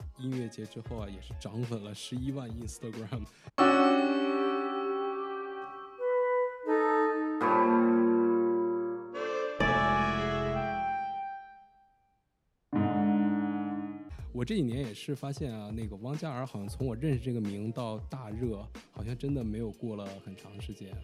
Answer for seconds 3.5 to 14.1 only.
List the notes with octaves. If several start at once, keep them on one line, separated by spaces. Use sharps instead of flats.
C#4 D4 F#4 G4 C#6 E6
B4
D#4 A4
A#2 G3 C#5 A5
D4 A4 C5 D5
F1 G#3 A3 E4 F#4 D5 E5 G#5
G#4
G5
G#2 D3